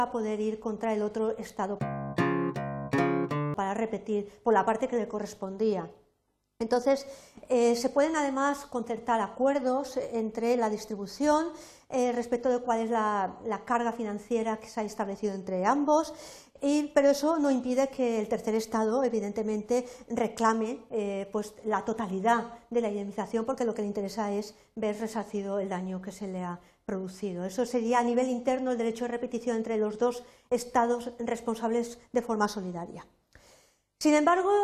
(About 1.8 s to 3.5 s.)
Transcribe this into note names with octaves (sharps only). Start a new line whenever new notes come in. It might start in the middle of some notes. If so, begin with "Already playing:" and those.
C#2
C#3 F3
C#2
C#3
F3
D3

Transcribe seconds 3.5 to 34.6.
para repetir por la parte que le correspondía. Entonces, eh, se pueden además concertar acuerdos entre la distribución eh, respecto de cuál es la, carga financiera que se ha establecido entre ambos, pero eso no impide que el tercer Estado, evidentemente, reclame eh, pues, la totalidad de la indemnización, porque lo que le interesa es ver resarcido el daño que se le ha producido. Eso sería a nivel interno el derecho de repetición entre los dos Estados responsables de forma solidaria. Sin embargo,